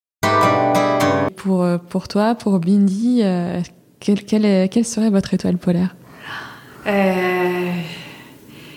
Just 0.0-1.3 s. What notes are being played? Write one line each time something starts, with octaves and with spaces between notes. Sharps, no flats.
G#2 A3 G4 B4 C6
B2 G3 D4
G3 E4 G#4
G2 C#3 C#5 C6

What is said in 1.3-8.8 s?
pour, pour toi, pour Bindi, euh, quelle, quelle, quelle, serait votre étoile polaire euh,